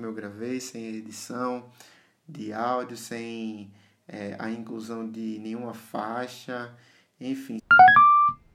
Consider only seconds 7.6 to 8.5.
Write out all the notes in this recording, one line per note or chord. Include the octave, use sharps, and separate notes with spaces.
F6
F#5
G#6
D6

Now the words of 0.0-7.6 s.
eu gravei, sem edição de áudio, sem é, a inclusão de nenhuma faixa, enfim,